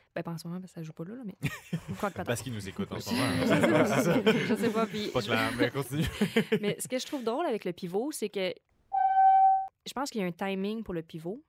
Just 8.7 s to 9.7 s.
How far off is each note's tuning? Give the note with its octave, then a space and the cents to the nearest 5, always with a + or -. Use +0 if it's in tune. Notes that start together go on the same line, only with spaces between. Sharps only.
G5 -30